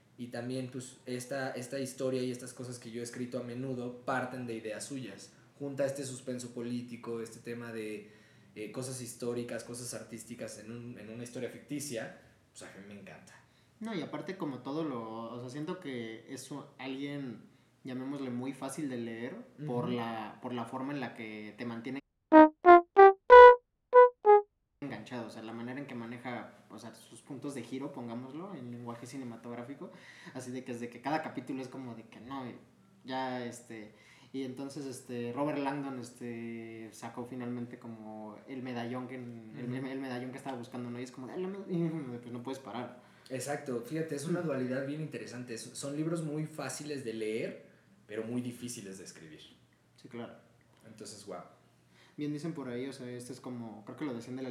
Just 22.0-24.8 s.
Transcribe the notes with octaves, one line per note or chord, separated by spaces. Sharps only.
D#4
F4
G4
B4
B4
G#4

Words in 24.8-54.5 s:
enganchado, o sea, la manera en que maneja, o sea, sus puntos de giro, pongámoslo, en lenguaje cinematográfico, así de que es de que cada capítulo es como de que no, ya este Y entonces este Robert Langdon este sacó finalmente como el medallón que el, el medallón que estaba buscando, ¿no? Y es como, pues no puedes parar. Exacto, fíjate, es una dualidad bien interesante. Son libros muy fáciles de leer, pero muy difíciles de escribir. Sí, claro. Entonces, wow. Bien dicen por ahí, o sea, este es como, creo que lo decían de la